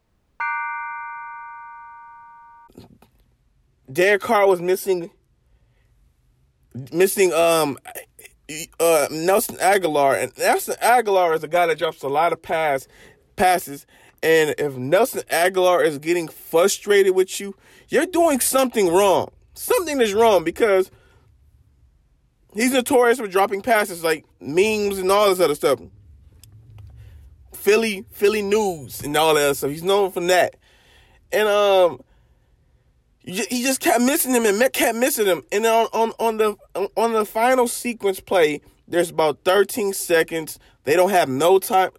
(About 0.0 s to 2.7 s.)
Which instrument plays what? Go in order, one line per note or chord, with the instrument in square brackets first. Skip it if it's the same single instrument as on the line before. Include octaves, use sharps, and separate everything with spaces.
[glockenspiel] A#5 D6 F#6 G6 C7 D7